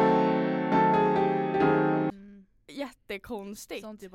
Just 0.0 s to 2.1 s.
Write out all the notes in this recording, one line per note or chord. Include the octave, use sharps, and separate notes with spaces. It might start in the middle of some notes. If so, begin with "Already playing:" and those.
Already playing: D#3 F#3 A3 C4 A4
D#3 F#3 A3 C4 A4
G#4
G4
G4
D#3 F#3 A3 C4 G#4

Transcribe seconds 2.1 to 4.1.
Mm. Jättekonstigt. Sånt typ